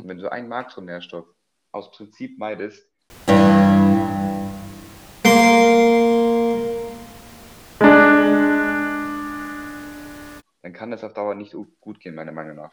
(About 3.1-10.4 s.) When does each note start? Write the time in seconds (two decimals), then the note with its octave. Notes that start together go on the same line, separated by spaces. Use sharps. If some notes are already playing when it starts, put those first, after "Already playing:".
3.28 G2 E3
5.25 A#3 C6
7.81 G#3 D4